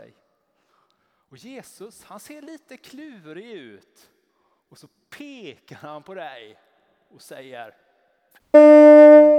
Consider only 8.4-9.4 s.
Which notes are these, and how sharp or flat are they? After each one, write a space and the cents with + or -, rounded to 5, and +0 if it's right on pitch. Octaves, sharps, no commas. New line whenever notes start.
D4 +40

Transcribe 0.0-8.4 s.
dig. Och Jesus han ser lite klurig ut och så pekar han på dig och säger